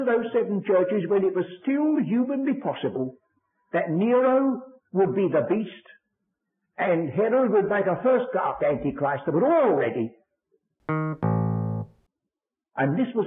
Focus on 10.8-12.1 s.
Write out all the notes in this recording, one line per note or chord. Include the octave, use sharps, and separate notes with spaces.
D#3
A1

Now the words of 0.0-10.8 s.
those seven churches when it was still humanly possible that Nero would be the beast and Herod would make a first dark antichrist that were all ready.